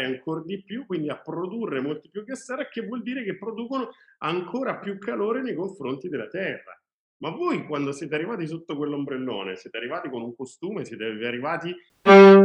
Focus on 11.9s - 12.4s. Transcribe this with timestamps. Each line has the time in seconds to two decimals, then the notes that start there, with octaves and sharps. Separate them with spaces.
12.07 G3